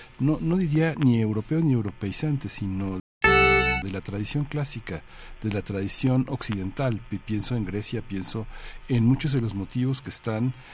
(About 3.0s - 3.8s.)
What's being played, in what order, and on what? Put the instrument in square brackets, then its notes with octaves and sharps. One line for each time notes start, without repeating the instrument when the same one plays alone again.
[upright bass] C2 F#3 [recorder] G4 [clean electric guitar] A4 [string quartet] F#5 E6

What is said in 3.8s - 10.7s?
de la tradición clásica, de la tradición occidental. Pienso en Grecia, pienso en muchos de los motivos que están